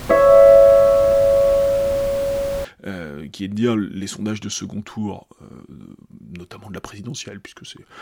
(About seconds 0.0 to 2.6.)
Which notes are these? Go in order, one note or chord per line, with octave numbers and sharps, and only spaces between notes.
C#5 E5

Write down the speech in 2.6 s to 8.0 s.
euh, qui est de dire les sondages de second tour, euh, notamment de la présidentielle, puisque c'est